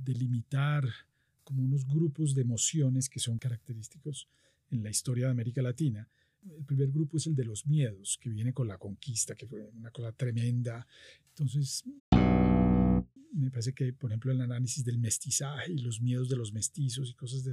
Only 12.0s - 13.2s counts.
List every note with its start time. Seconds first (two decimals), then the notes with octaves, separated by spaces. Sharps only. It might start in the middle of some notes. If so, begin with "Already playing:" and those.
12.12 B1 G2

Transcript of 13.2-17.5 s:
me parece que, por ejemplo, el análisis del mestizaje y los miedos de los mestizos y cosas de